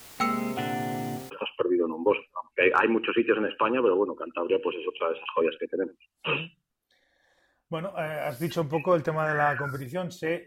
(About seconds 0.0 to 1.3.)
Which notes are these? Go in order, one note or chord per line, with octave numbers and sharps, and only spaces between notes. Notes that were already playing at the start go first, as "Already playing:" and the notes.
C3 G#3 A#3 G5 E6 C#7
A#2 D3 D4 F#5